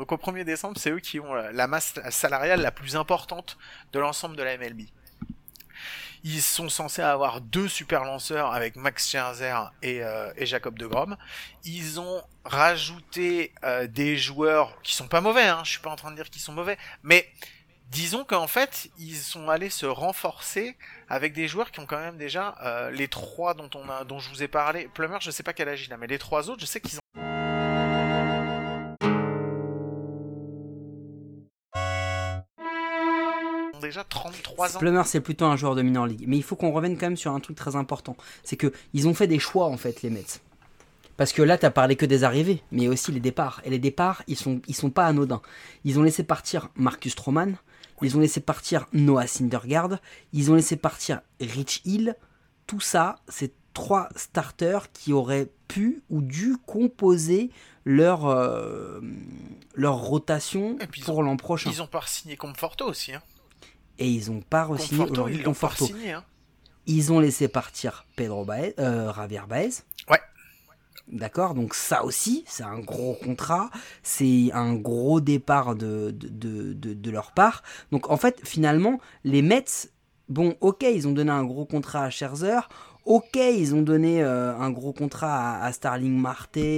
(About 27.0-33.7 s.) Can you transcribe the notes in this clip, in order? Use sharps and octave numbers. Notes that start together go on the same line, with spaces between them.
D#2 D#3 G#4 F5 B5
G#2 D3 G#3 A#4
F#2 C#5 E5 F#5
E4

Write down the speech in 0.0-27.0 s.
Donc au 1er décembre, c'est eux qui ont la masse salariale la plus importante de l'ensemble de la MLB. Ils sont censés avoir deux super lanceurs avec Max Scherzer et, euh, et Jacob de Grom. Ils ont rajouté euh, des joueurs qui sont pas mauvais, hein, je suis pas en train de dire qu'ils sont mauvais, mais disons qu'en fait, ils sont allés se renforcer avec des joueurs qui ont quand même déjà euh, les trois dont on a, dont je vous ai parlé. Plummer, je sais pas quel âge il a, mais les trois autres, je sais qu'ils